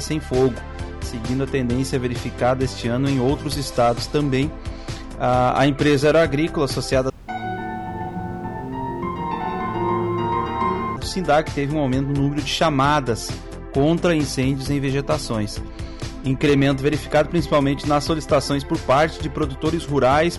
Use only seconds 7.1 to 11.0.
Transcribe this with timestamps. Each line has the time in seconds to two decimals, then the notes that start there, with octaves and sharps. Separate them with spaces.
7.28 A2 F#5
7.43 F#3
7.57 A2 A5
7.72 A3
7.86 F2 A5
8.01 D#3 F#5
8.16 F2
8.29 A3
8.44 C2 A5
8.59 C3
8.72 C2 A#5
8.87 F3
9.02 F2 C6
9.16 D#3 A#5
9.31 A3 A5
9.40 F#5
9.45 F#3 A5
9.60 A2 C6
9.74 F3 A#5
9.89 A2 C6
10.03 A3
10.18 D#2 A#5
10.32 D#3 C6
10.46 A3 A#5
10.61 F#3 C6
10.76 A2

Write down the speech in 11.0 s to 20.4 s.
do SINDAC teve um aumento no número de chamadas contra incêndios em vegetações incremento verificado principalmente nas solicitações por parte de produtores rurais